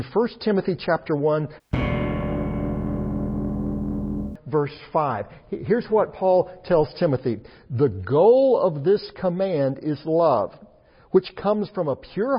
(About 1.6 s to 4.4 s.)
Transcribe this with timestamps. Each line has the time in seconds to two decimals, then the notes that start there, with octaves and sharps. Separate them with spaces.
1.73 E1 D2 B2